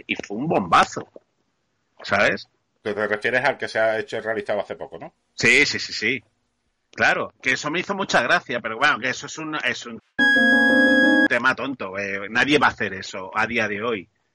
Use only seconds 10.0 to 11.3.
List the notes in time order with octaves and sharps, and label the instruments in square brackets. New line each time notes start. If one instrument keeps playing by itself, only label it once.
[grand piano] B3 C#4 [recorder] G#6
[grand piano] A#3 C4
B3 C#4
C4 D4
C4 D4
C#4 D#4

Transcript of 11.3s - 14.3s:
tema tonto. Eh, nadie va a hacer eso a día de hoy.